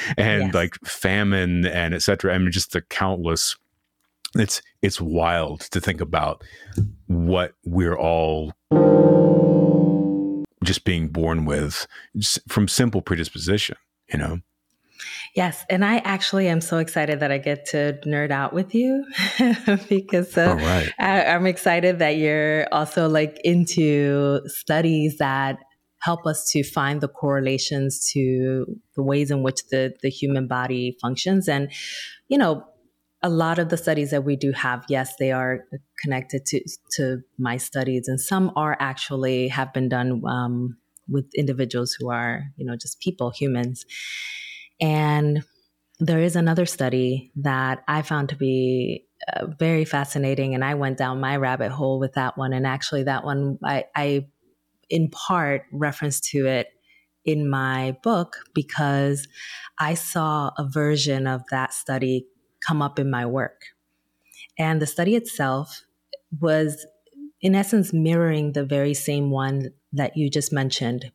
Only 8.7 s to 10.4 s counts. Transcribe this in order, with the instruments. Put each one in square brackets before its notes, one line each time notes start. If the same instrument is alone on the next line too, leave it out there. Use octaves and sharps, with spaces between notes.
[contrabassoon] G2 [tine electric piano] D#3 F3